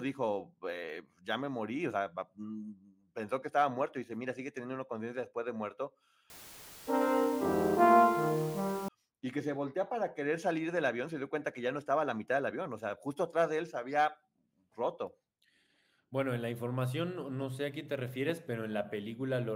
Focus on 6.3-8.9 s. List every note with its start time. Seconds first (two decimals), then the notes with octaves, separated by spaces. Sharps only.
6.89 C4 D4 A#4
7.41 G#1 F2 G#2 E4 G4
7.77 A3 A#3 F4
8.17 D#3
8.55 G3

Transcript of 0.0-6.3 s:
dijo, eh, ya me morí, o sea, mm, pensó que estaba muerto y dice, mira, sigue teniendo una conciencia después de muerto,